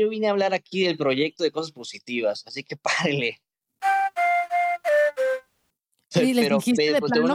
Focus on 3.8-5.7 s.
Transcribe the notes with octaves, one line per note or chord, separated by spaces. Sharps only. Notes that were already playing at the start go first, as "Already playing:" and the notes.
G5
F5
F5
F5
D5
C5